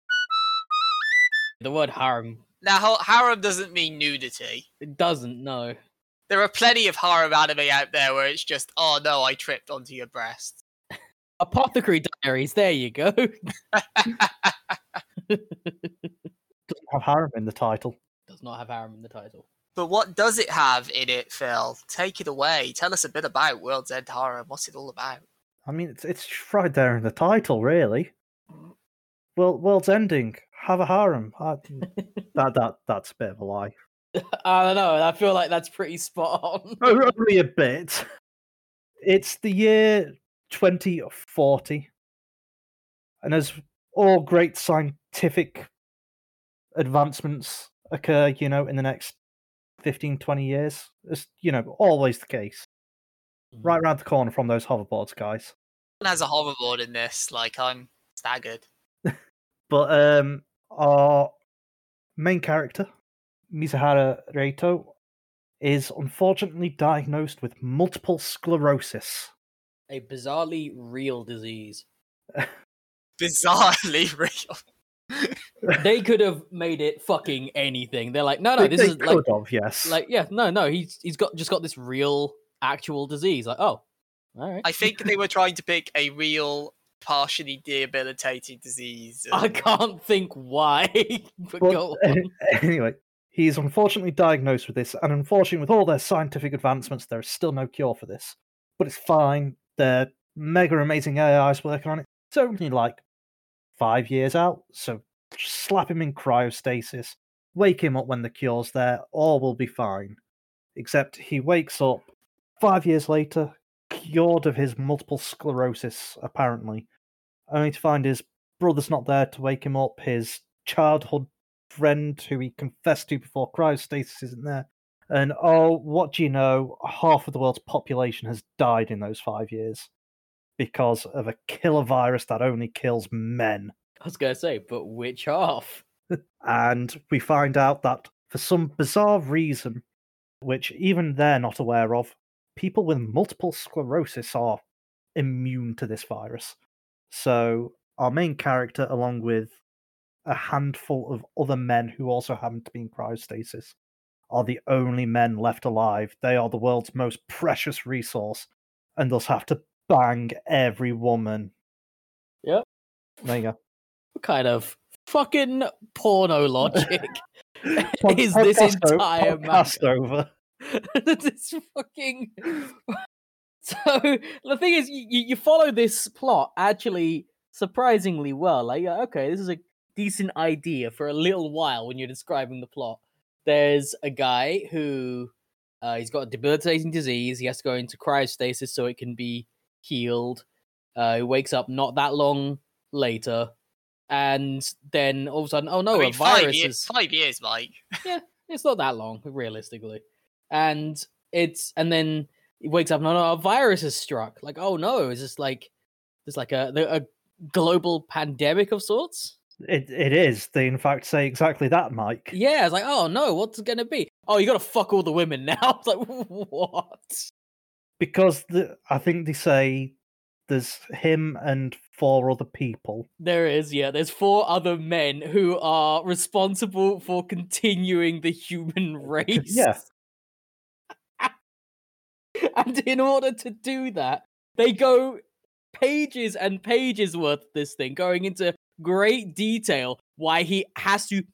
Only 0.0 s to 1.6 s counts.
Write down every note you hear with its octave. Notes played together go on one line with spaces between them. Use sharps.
F#6
E6
D#6
E6
D#6
A6
B6
A6